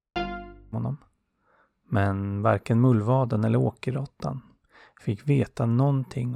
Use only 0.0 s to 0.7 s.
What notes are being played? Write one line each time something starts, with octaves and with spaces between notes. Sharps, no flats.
G1 F4 F5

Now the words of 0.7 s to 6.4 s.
honom. Men varken mullvaden eller åkerråttan fick veta någonting